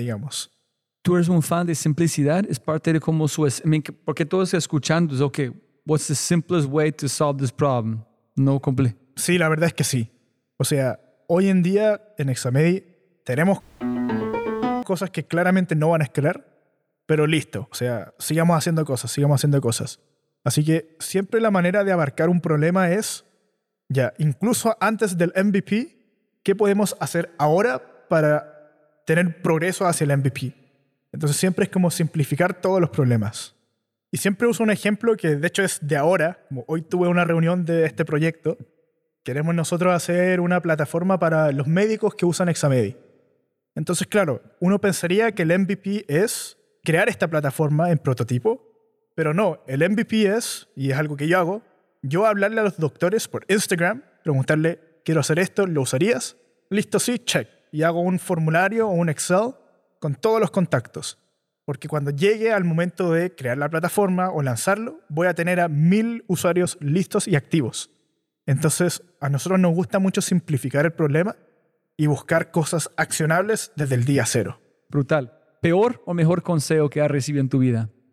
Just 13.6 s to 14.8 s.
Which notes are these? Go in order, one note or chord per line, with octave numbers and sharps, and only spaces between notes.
B2
B2
A2
A3
A#4
A3
B3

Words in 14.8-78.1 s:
cosas que claramente no van a escalar, pero listo. O sea, sigamos haciendo cosas, sigamos haciendo cosas. Así que siempre la manera de abarcar un problema es, ya, incluso antes del MVP, ¿qué podemos hacer ahora para tener progreso hacia el MVP? Entonces siempre es como simplificar todos los problemas. Y siempre uso un ejemplo que de hecho es de ahora, hoy tuve una reunión de este proyecto, queremos nosotros hacer una plataforma para los médicos que usan Examedi. Entonces, claro, uno pensaría que el MVP es crear esta plataforma en prototipo, pero no, el MVP es, y es algo que yo hago, yo hablarle a los doctores por Instagram, preguntarle, quiero hacer esto, ¿lo usarías? Listo, sí, check. Y hago un formulario o un Excel con todos los contactos. Porque cuando llegue al momento de crear la plataforma o lanzarlo, voy a tener a mil usuarios listos y activos. Entonces, a nosotros nos gusta mucho simplificar el problema y buscar cosas accionables desde el día cero. Brutal. ¿Peor o mejor consejo que has recibido en tu vida?